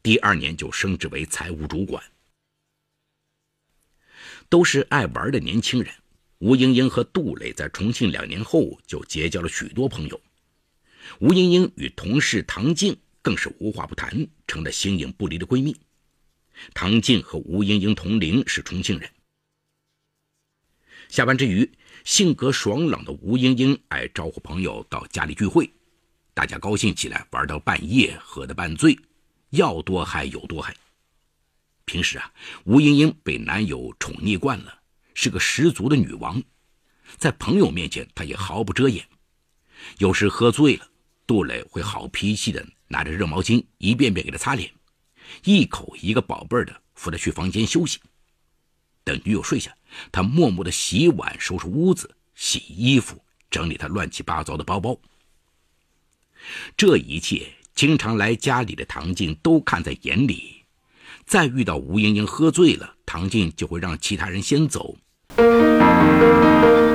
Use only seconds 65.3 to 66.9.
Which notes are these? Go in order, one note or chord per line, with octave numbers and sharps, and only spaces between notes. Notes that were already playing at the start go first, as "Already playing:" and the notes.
A#3
D#4
F2
D#3
A#3
D#4
A#3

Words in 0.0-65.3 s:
第二年就升职为财务主管。都是爱玩的年轻人，吴英英和杜磊在重庆两年后就结交了许多朋友。吴英英与同事唐静更是无话不谈，成了形影不离的闺蜜。唐静和吴英英同龄，是重庆人。下班之余，性格爽朗的吴英英爱招呼朋友到家里聚会，大家高兴起来，玩到半夜，喝得半醉。要多嗨有多嗨。平时啊，吴英英被男友宠溺惯了，是个十足的女王。在朋友面前，她也毫不遮掩。有时喝醉了，杜磊会好脾气的拿着热毛巾一遍遍给她擦脸，一口一个宝贝的扶她去房间休息。等女友睡下，他默默的洗碗、收拾屋子、洗衣服、整理她乱七八糟的包包。这一切。经常来家里的唐静都看在眼里，再遇到吴英英喝醉了，唐静就会让其他人先走，